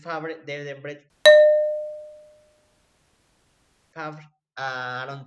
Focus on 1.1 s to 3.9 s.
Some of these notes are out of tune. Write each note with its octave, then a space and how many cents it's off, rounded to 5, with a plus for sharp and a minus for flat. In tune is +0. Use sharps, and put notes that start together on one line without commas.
D#5 -45